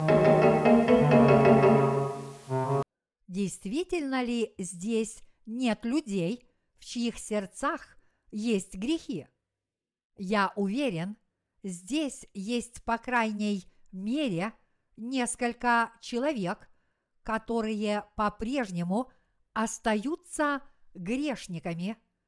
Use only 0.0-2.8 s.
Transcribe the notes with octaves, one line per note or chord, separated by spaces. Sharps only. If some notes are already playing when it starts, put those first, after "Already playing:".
Already playing: D#3
F#3 G#3
F#3 G#3
G3 A3
G#3 A#3
A3 B3
D3
C#3 G#3 A#3
G3 A3
G3 A3
G3 A3
C3
C#3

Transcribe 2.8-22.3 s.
Действительно ли здесь нет людей, в чьих сердцах есть грехи? Я уверен, здесь есть по крайней мере несколько человек, которые по-прежнему остаются грешниками,